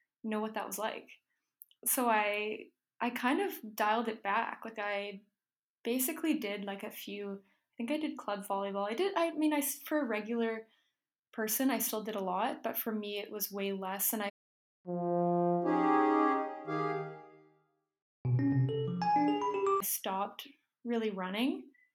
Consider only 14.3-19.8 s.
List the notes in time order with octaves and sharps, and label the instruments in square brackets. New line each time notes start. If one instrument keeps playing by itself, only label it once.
[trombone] F3
[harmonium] C#4 G4 G#4 [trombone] D#4
[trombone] D#3 [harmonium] G4 G#4 F5
[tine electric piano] B2
C#4
C3
A4
F3
G#5
D4
G#4
B5
G4
D6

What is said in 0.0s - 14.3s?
know what that was like. So I I kind of dialed it back. Like I basically did like a few I think I did club volleyball. I did. I mean, I for a regular person, I still did a lot, but for me, it was way less, and I